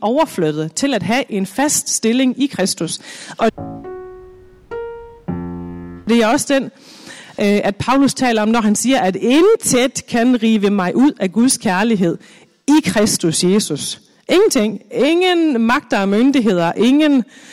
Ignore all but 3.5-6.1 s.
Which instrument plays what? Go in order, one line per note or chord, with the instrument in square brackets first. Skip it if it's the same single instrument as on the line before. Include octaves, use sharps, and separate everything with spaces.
[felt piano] A1
F#4
A#4
F2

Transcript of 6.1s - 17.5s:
det er også den, øh, at Paulus taler om, når han siger, at intet kan rive mig ud af Guds kærlighed i Kristus Jesus. Ingenting. Ingen magter og myndigheder. Ingen,